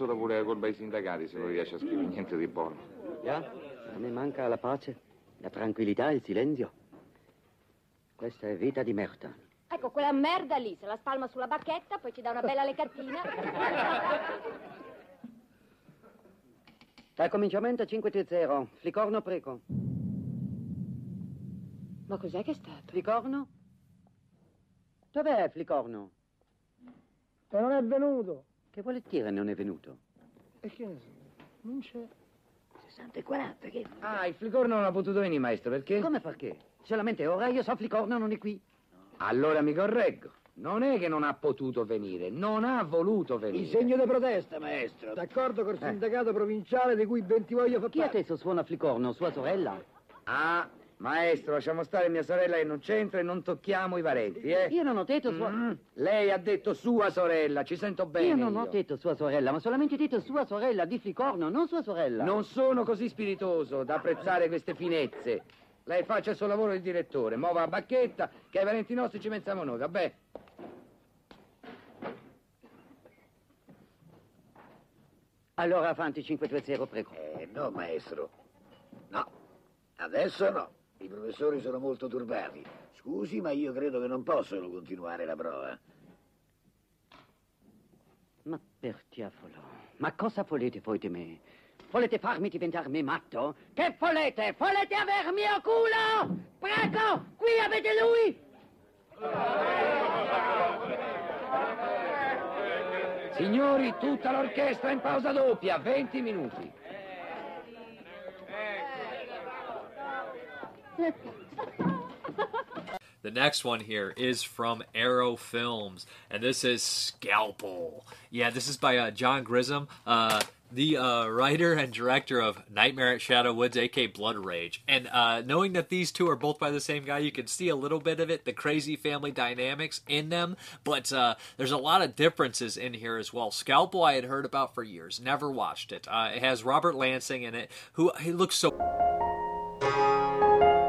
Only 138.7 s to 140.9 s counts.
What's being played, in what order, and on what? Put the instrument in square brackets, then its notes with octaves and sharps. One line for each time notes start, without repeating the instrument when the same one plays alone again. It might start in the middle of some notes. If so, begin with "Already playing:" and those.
Already playing: [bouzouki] F3 G#3 C#4
[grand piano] F5
F5
A#5
[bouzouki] C#3 F3 C#4 G#4
[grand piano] G#5
F5